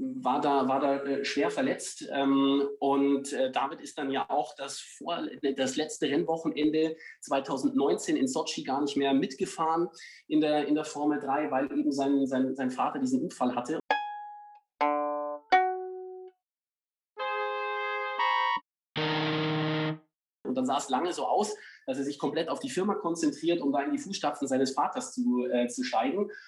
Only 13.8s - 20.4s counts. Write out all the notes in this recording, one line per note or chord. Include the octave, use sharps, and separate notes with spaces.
G#5
D3
F#4
G#4 C5
A#5 B5 C#6
D#3 D4 D#4 A#4